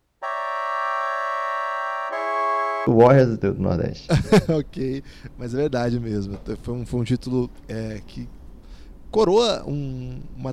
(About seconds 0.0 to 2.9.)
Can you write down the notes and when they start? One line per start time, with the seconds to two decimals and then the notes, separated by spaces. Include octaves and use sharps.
0.22 C#5 D5 E5 G5 A#5
2.12 E4 G#4 C#5 E5 C6 C#6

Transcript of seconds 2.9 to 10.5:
o Warriors do Nordeste. ok, mas é verdade mesmo. Foi um, foi um título é, que coroa um, uma